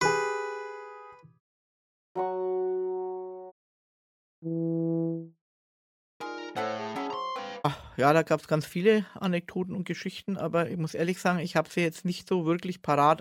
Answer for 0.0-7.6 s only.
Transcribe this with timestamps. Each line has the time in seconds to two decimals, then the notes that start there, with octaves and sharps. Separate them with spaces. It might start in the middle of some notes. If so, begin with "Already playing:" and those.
0.01 G4 G#4 B4
2.15 F#3 F#5 C#6
4.44 E3
6.21 G#3 D#4 F4 A#4 D5
6.56 A2 E4 A4 C5 C#5 F#5
6.79 G#4 A5 D#6
6.96 F#3 C#4 E4
7.10 C5 A#5 C6 C#6
7.36 C4 B4 F5